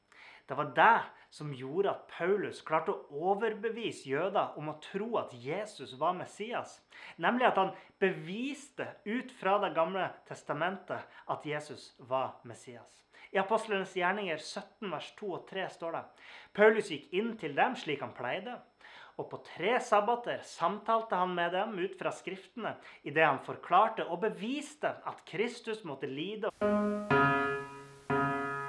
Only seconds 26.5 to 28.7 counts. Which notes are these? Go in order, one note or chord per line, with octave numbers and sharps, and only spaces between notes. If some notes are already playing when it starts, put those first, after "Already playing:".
G#3
C#3
C#3